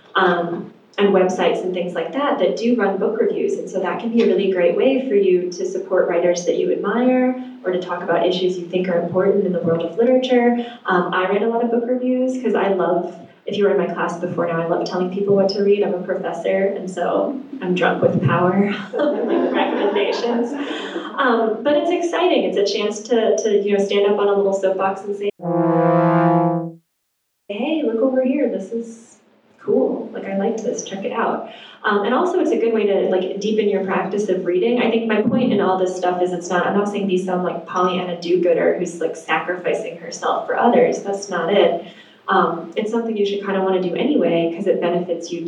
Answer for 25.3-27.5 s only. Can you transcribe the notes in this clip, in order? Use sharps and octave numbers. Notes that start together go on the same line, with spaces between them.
E3 F3